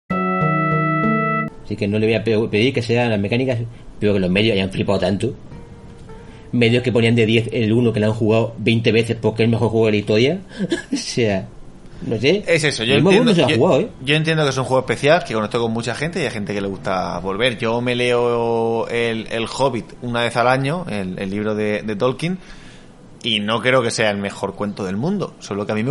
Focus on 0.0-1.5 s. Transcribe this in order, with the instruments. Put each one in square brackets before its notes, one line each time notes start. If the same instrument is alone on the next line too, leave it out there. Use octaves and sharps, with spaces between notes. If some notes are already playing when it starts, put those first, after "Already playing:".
[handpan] F#3 [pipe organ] E5
[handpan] D#3
D#3
A3